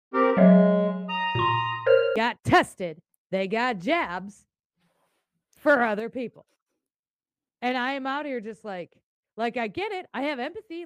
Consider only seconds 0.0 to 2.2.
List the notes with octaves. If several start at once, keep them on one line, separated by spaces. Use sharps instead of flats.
C4 G4 A#4
F#3 G#3 C#5 E5
A#5 D#6
A#2 C6
A#4 C5 C#5 F6